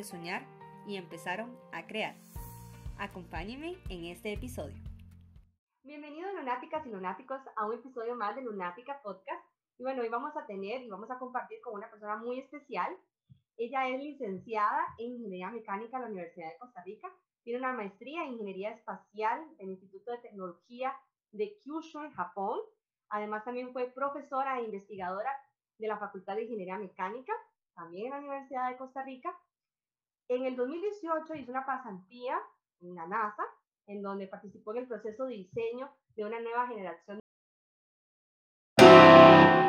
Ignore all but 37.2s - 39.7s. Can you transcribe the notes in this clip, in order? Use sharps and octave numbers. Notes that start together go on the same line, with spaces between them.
G2 E3 C4 F#4 E5 F7